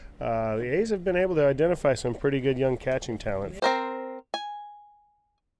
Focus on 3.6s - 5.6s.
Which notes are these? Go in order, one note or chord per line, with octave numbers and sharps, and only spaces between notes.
C4 A#4 C5
G#5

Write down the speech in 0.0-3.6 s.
uh, the A's have been able to identify some pretty good young catching talent yeah,